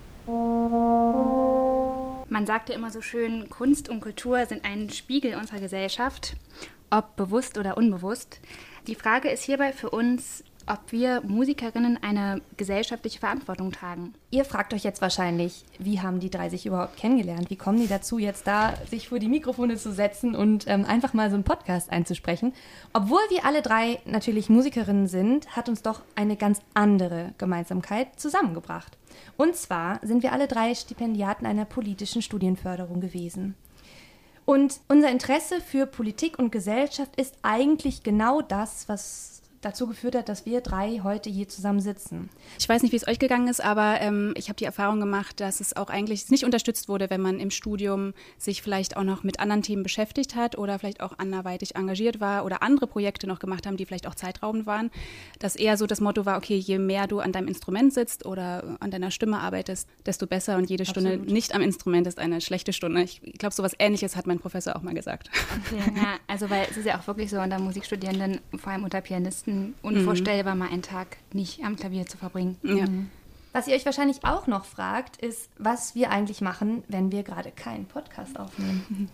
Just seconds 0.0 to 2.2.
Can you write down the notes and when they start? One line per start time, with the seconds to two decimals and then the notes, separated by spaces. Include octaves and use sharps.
0.28 A#3
0.71 A#3
1.14 C4